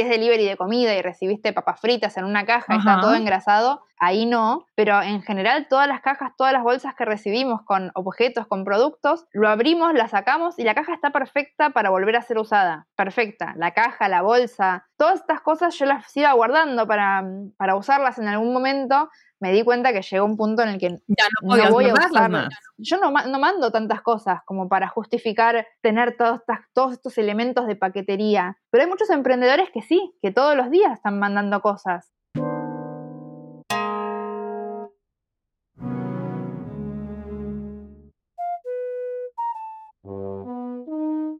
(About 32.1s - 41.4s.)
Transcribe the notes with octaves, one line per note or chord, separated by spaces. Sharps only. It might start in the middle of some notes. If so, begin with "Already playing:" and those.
D#3 B3 D4 C5
G#3 A#3
C3 D#3 E3 F#3 B3 C#4
D2 D3 G#3
F5
B4
A#5
A5
G2
B3
D#4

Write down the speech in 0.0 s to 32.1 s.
es delivery de comida y recibiste papas fritas en una caja y está todo engrasado, ahí no, pero en general todas las cajas, todas las bolsas que recibimos con objetos, con productos, lo abrimos, la sacamos y la caja está perfecta para volver a ser usada. Perfecta, la caja, la bolsa, todas estas cosas yo las iba guardando para, para usarlas en algún momento me di cuenta que llegó un punto en el que ya no, voy a usar. Más. Yo no, no, mando tantas cosas como para justificar tener todos, todos estos elementos de paquetería. Pero hay muchos emprendedores que sí, que todos los días están mandando cosas.